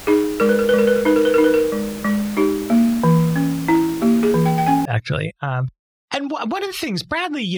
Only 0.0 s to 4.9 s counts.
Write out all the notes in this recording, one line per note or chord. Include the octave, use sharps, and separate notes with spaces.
D#4 G#4
G#3 A#4
B4
A#4
B4
G#3 A#4
B4
A#4
D#4 B4
A#4
B4
D#4 A#4
B4
A#4
G#3
G#3
D#4 G4
A#3
E3
C#4
E4
A#3 G4
G#4
E3
G5
G5
C#4 G#5